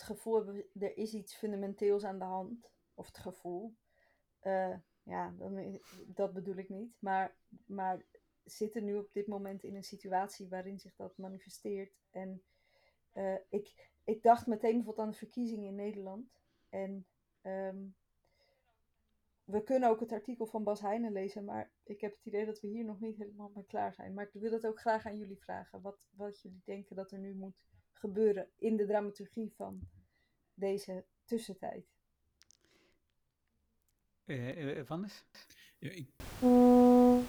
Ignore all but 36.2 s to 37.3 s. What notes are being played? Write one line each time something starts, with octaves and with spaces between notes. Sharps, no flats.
B3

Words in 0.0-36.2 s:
gevoel hebben, er is iets fundamenteels aan de hand. Of het gevoel. Eh, ja, dat bedoel ik niet. Maar, maar zitten nu op dit moment in een situatie waarin zich dat manifesteert. En eh, ik, ik dacht meteen bijvoorbeeld aan de verkiezingen in Nederland. En ehm, we kunnen ook het artikel van Bas Heijnen lezen, maar ik heb het idee dat we hier nog niet helemaal mee klaar zijn. Maar ik wil het ook graag aan jullie vragen, wat, wat jullie denken dat er nu moet gebeuren in de dramaturgie van deze tussentijd. Eh eh, Wannes? Ja, ik,